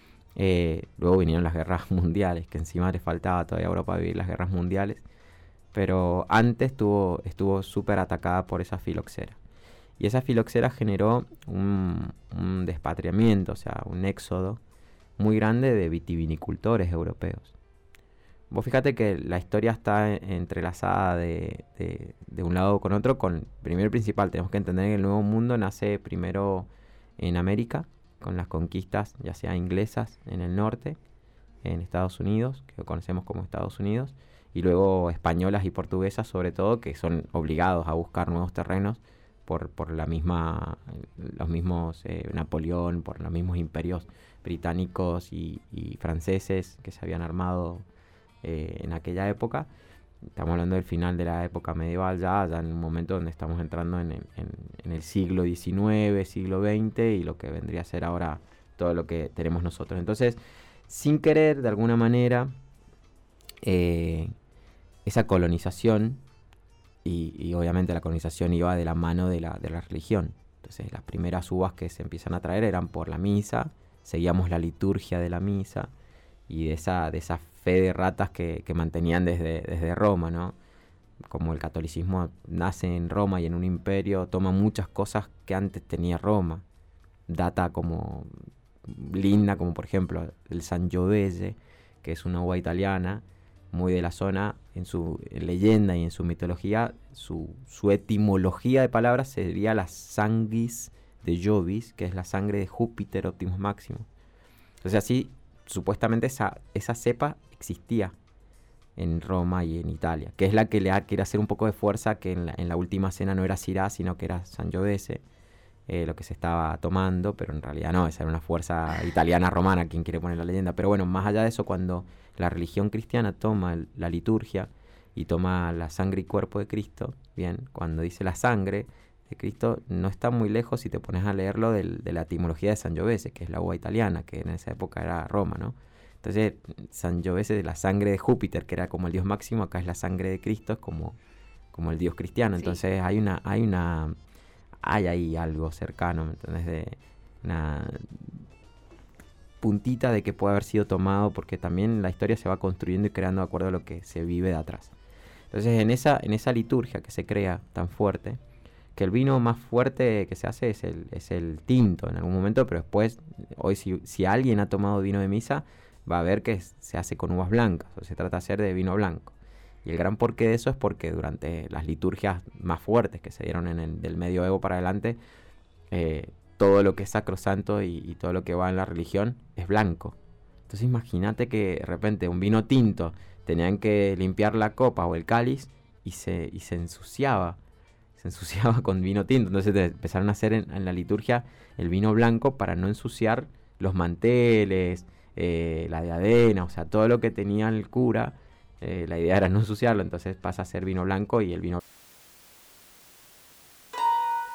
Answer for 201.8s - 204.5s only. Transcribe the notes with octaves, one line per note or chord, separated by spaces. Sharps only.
B4 A#5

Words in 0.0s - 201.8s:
Eh, luego vinieron las guerras mundiales, que encima le faltaba todavía a Europa vivir las guerras mundiales. Pero antes estuvo súper atacada por esa filoxera. Y esa filoxera generó un, despatriamiento, o sea, un éxodo muy grande de vitivinicultores europeos. Vos fíjate que la historia está en- entrelazada de, de- de un lado con otro, con primero y principal, tenemos que entender que el Nuevo Mundo nace primero en América, con las conquistas ya sea inglesas en el norte, en Estados Unidos, que conocemos como Estados Unidos, y luego españolas y portuguesas sobre todo, que son obligados a buscar nuevos terrenos por, por la misma, los mismos eh, Napoleón, por los mismos imperios británicos y, y franceses que se habían armado eh, en aquella época. Estamos hablando del final de la época medieval ya, ya en un momento donde estamos entrando en en- en el siglo XIX, siglo XX y lo que vendría a ser ahora todo lo que tenemos nosotros. Entonces, sin querer, de alguna manera, eh, esa colonización, y, y obviamente la colonización iba de la mano de la, de la religión. Entonces, las primeras uvas que se empiezan a traer eran por la misa, seguíamos la liturgia de la misa, y de esa, de esa fe de ratas que, que mantenían desde, desde Roma, ¿no? Como el catolicismo nace en Roma y en un imperio, toma muchas cosas que antes tenía Roma. Data como linda, como por ejemplo el Sangiovese, que es una uva italiana, muy de la zona, en su leyenda y en su mitología, su, su etimología de palabras sería la sanguis de Jovis, que es la sangre de Júpiter Optimus Máximo. Entonces así, supuestamente esa, esa cepa existía en Roma y en Italia, que es la que le quiere hacer un poco de fuerza, que en la, en la última cena no era Syrah, sino que era Sangiovese, eh, lo que se estaba tomando, pero en realidad no, esa era una fuerza italiana romana, quien quiere poner la leyenda. Pero bueno, más allá de eso, cuando la religión cristiana toma la liturgia y toma la sangre y cuerpo de Cristo, bien, cuando dice la sangre de Cristo, no está muy lejos si te pones a leerlo del, de la etimología de Sangiovese, que es la uva italiana, que en esa época era Roma, ¿no? Entonces, Sangiovese de la sangre de Júpiter, que era como el dios máximo, acá es la sangre de Cristo, es como, como el dios cristiano. Entonces hay una, hay una hay ahí algo cercano, ¿me entendés? De una puntita de que puede haber sido tomado, porque también la historia se va construyendo y creando de acuerdo a lo que se vive de atrás. Entonces, en esa, en esa liturgia que se crea tan fuerte, que el vino más fuerte que se hace es el, es el tinto en algún momento, pero después, hoy si, si alguien ha tomado vino de misa, va a ver que se hace con uvas blancas, o se trata de hacer de vino blanco. Y el gran porqué de eso es porque durante las liturgias más fuertes que se dieron en el del medioevo para adelante, eh, todo lo que es sacrosanto y, y, todo lo que va en la religión es blanco. Entonces imagínate que de repente un vino tinto tenían que limpiar la copa o el cáliz y se, y se ensuciaba. Se ensuciaba con vino tinto. Entonces empezaron a hacer en, en, la liturgia el vino blanco para no ensuciar los manteles, eh, la diadema, o sea, todo lo que tenía el cura eh, la idea era no ensuciarlo, entonces pasa a ser vino blanco y el vino